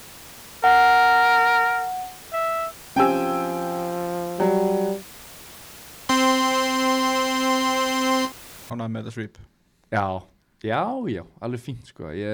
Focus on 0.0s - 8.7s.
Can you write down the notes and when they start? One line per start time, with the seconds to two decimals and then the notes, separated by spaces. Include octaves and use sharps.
0.64 A#4 F#5
2.32 E5
2.96 F3 C4 C#4 G4 G5 G#5 E6
4.40 F#3 G3
6.09 C4 C6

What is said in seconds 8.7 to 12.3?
ánægð með þetta sweep. Já, já, já, alveg fínt sko. Ég